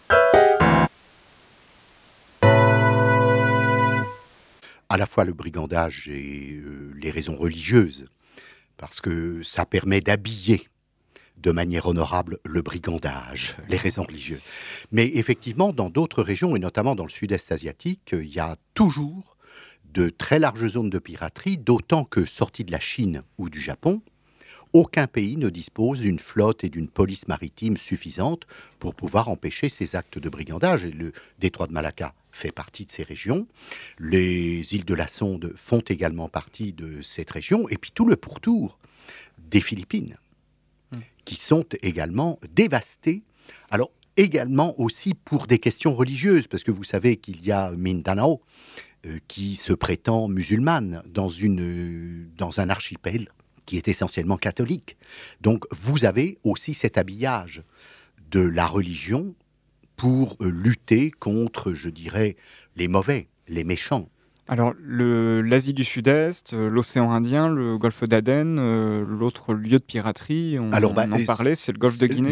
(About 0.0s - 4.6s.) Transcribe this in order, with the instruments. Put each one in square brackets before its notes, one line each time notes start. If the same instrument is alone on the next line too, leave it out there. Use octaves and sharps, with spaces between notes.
[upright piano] B4 C#5 E5 E6 F6 G6
G4 G#4 D#5 F#5
G#1 D2 E3 C6
[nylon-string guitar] A2 C3 [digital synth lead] B4